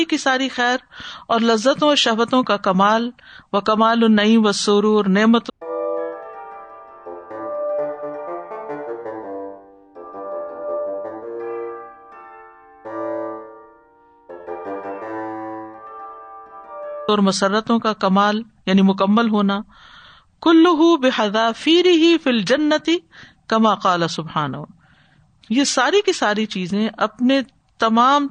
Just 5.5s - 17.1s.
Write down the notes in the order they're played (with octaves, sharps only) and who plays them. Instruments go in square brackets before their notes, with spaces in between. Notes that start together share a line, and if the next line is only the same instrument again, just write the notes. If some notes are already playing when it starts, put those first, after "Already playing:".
[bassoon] E3 [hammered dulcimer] A#4 D5
[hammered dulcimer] A4 C#5
G4
A4
G4 A#4
E4 G4
E4 G4
F4 A4
[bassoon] F2 [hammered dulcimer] E4 G4
[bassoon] A2 [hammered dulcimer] D4 F4
[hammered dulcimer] D4 F4
G4
[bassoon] D3 [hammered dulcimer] D4 F4
[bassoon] D3
[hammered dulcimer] G4 A#4
[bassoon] F3
A3
D3
A#2
A2
G2
[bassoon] F2 [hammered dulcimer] E4 G4
[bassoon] G2 [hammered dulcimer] D4 F4
[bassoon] F2 [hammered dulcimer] C#4 E4
[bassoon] E2 [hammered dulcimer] D4 F4
[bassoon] F2
G2
A2
A#2
[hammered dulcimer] E4 G4
F4 A4
[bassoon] A2 [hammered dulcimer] A#4 D5
[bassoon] F2 [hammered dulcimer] A4 C#5
[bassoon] F2 [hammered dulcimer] G4 A#4
[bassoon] G2 [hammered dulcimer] G4 A#4
[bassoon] G2 [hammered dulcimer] F4 A4
[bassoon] A2
[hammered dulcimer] G4
A4
E4 G4
E4 G4
A#4 D5
A4 C#5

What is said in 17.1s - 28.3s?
اور مسرتوں کا کمال یعنی مکمل ہونا۔ کلو بے فیر ہی فل جنتی کما قال سبحان یہ ساری کی ساری چیزیں اپنے تمام